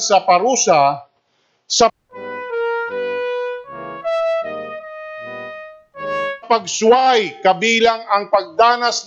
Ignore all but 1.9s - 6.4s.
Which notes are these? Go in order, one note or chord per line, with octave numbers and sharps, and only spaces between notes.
G#2 G3 B3 B4
A#4
G2 G3 B3 B4
C#2 C#3 E3 A#3 C#5
E5
G#2 D#3 G3 A#3 D#5
D#5
A#2 G3 B3
D#2 D#3 G#3 C#5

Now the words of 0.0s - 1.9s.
sa parusa sa